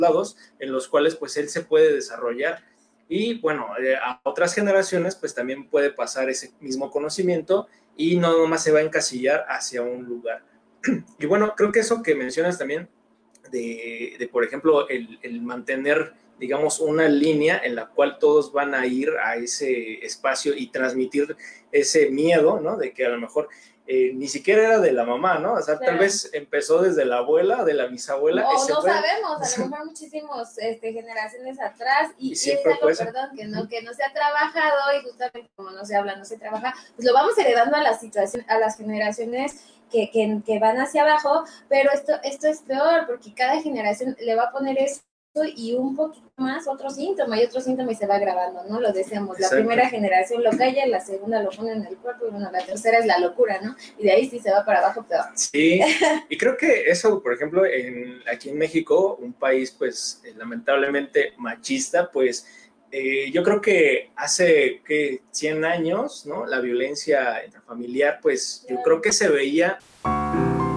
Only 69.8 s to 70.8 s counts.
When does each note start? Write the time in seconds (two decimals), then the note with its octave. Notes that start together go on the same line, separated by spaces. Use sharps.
70.05 D2 C#6
70.33 C3 E3
70.60 C6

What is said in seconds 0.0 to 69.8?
lados en los cuales, pues, él se puede desarrollar. Y, bueno, a otras generaciones, pues, también puede pasar ese mismo conocimiento y no nomás se va a encasillar hacia un lugar. Y bueno, creo que eso que mencionas también de, por ejemplo, el, mantener, digamos, una línea en la cual todos van a ir a ese espacio y transmitir ese miedo, ¿no? De que a lo mejor eh, ni siquiera era de la mamá, ¿no? O sea, tal vez empezó desde la abuela, de la bisabuela. No, no sabemos, a lo mejor muchísimos este, generaciones atrás y, y, es algo, perdón, que no, que no se ha trabajado y justamente como no se habla, no se trabaja, pues lo vamos heredando a las situaciones, a las generaciones que, que, que, van hacia abajo, pero esto, esto es peor porque cada generación le va a poner eso y un poquito más otro síntoma y otro síntoma y se va grabando, ¿no? Lo decíamos, la primera generación lo calla, la segunda lo pone en el cuerpo y bueno, la tercera es la locura, ¿no? Y de ahí sí se va para abajo peor. Sí, y creo que eso, por ejemplo, en, aquí en México, un país pues eh, lamentablemente machista, pues eh, yo creo que hace que 100 años, ¿no? La violencia intrafamiliar, pues yo creo que se veía